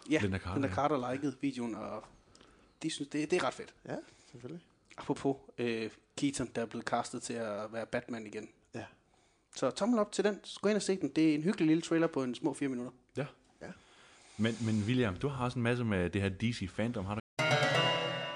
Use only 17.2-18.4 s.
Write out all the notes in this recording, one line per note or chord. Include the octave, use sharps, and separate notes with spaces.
D#3
D3
C#4
E3